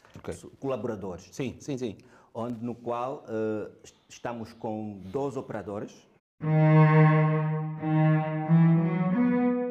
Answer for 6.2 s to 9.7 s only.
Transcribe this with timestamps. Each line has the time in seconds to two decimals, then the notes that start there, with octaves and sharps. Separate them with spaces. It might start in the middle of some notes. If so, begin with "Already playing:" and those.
6.43 D#3
7.79 D#3
8.47 E3
8.81 F#3
9.15 B3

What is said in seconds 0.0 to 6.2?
Ok. su- colaboradores, Sim, sim, sim. onde no qual est- estamos com 12 operadores,